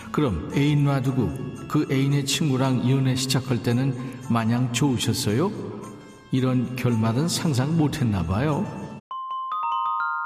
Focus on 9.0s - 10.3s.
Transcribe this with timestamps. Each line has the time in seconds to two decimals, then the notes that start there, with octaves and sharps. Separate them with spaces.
9.11 C6
9.31 C6
9.52 D#6
9.63 A#5
9.72 C6
9.86 D#6
10.00 F6